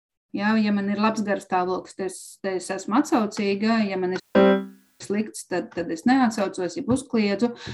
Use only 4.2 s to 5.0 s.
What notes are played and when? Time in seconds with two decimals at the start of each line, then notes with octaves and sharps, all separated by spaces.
4.35 G3 C4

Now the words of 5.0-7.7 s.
slikts, tad, tad es neatsaucos, ja uzkliedzu.